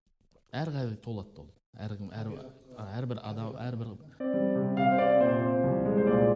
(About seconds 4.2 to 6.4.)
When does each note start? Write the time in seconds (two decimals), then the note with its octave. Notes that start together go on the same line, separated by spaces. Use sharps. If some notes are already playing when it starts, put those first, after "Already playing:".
Already playing: C4 D5
4.34 G3
4.55 C3
4.77 C3 F5
4.92 C5
4.98 C4 D5
5.21 A#2 C5
5.40 C4 C5
5.63 C2
5.85 G#3
5.97 C5
6.07 A#2 D5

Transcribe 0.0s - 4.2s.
Әрқайсысы толады ол. Әркім әр, әрбір адам әрбір